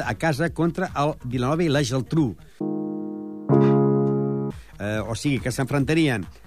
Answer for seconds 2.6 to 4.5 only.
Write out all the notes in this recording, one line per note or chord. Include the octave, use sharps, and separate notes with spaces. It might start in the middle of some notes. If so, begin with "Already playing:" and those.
Already playing: D#3 G#3 F4
C#3 G#3 F4 G#4